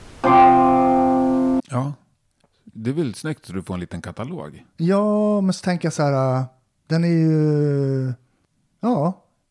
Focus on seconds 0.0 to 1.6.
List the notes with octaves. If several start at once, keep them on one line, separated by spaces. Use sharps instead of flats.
C3 F3 C6 D6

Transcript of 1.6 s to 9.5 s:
Ja. Det är väl snyggt så du får en liten katalog. Ja, men så tänker jag så här, äh, den är ju, ja,